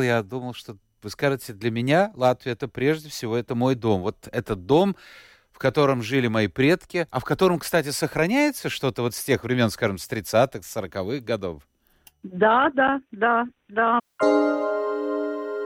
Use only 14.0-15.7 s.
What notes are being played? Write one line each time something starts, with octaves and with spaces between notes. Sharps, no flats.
D4 G#4 C5 D#5 C6 F6